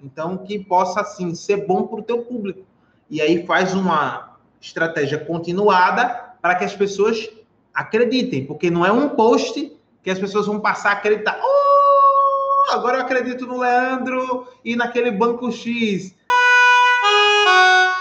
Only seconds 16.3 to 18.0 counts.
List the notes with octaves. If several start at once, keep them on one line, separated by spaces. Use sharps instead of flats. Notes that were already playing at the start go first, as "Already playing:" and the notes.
Already playing: B4
G#4
F#4